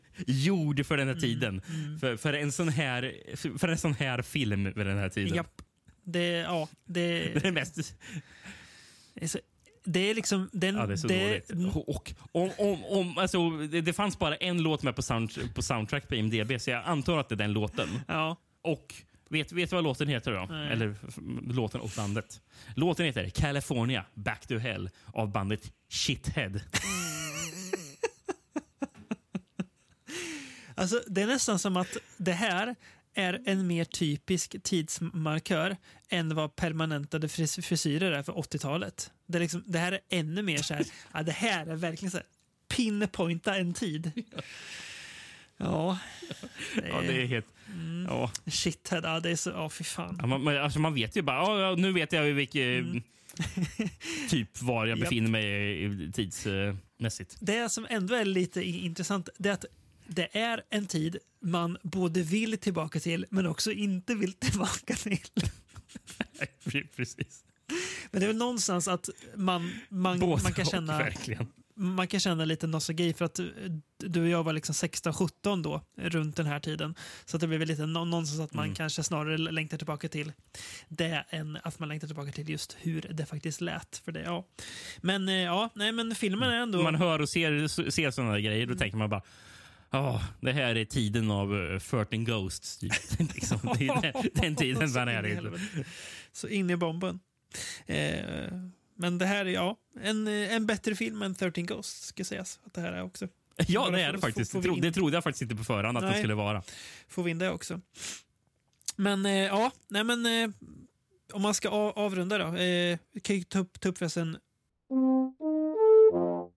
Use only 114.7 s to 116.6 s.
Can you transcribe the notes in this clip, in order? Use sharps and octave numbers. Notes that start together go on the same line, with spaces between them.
C4
D#4
A4
F2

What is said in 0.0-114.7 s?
gjord för Mm, den här tiden. För, för, en sån här, för en sån här film vid den här tiden. Japp. Det, ja, det, Det är mest... det är så- det är liksom... Den, Ja, det är så dåligt. Och, och, om, om, om, alltså, det, det fanns bara en låt med på, sound, på soundtrack på IMDB, så jag antar att det är den låten. Ja. Och vet vet du vad låten heter då? Nej. Eller låten och bandet. Låten heter California Back to Hell av bandet Shithead. Alltså, det är nästan som att det här är en mer typisk tidsmarkör än vad permanentade fris- frisyrer är för 80-talet. Det, liksom, det här är ännu mer så här, ja, det här är verkligen så här, pinpointa en tid. Ja. ja, det är helt... Ja. Shithead, ja det är så, ja fy fan. Ja, man, alltså man vet ju bara, ja, nu vet jag vilket Mm. typ var jag befinner mig i- tidsmässigt. Det som ändå är lite intressant det är att det är en tid man både vill tillbaka till men också inte vill tillbaka till. Precis. Men det är väl någonstans att man, man, man, kan, känna, verkligen. Man kan känna lite nostalgi för att eh, du och jag var liksom 16-17 då, runt den här tiden. Så att det blir väl lite någonstans att man Mm. kanske snarare längtar tillbaka till det än att man längtar tillbaka till just hur det faktiskt lät. För det, ja. Men eh, ja, nej men filmen är ändå... man hör och ser, ser sådana grejer, då tänker man bara Ja, det här är tiden av uh, 13 Ghosts. typ. liksom, det är den, den tiden man är i. Så in i bomben. Eh, men det här är ja, en, en bättre film än 13 Ghosts, ska sägas. Att det här är också. Ja, Bara det är det faktiskt. får- får Det, det trodde jag faktiskt inte på förhand att det Nej. skulle vara. Får vi in det också. Men eh, ja, nej men eh, om man ska av, avrunda då. Eh, vi kan ju ta upp, ta upp förresten